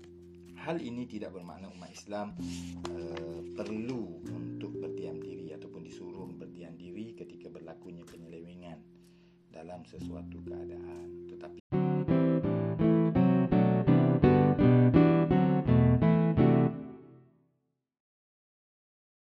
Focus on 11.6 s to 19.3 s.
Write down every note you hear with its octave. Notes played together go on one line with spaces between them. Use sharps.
D3 F#3 C4 F#4
E3 G3 C4 E4
A2 E3 G3 D4
E3 A3 E4
C3 F#3 C4 F#4
B2 F#3 A3 D4 F#4
C3 E3 G3 B3 D4
G2 D3 G3 B3 F#4
B2 G3 B3 D4
E3 G3 D4 F#4
D3 F#3 C4 F#4
E2 B2 A3
E3 A3 E4
C3 E3 A3 D4 F#4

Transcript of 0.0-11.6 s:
Hal ini tidak bermakna umat Islam uh, perlu untuk berdiam diri ataupun disuruh berdiam diri ketika berlakunya penyelewengan dalam sesuatu keadaan. Tetapi